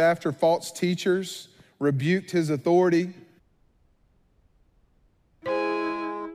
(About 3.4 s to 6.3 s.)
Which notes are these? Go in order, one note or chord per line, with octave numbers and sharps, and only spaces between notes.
G#3 E4 G#4 C5 G#5